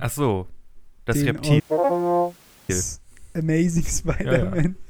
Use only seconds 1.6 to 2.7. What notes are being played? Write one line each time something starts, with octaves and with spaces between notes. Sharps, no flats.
D#3
F3
C#4
F3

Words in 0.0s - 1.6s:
Ach so. Das den Reptil.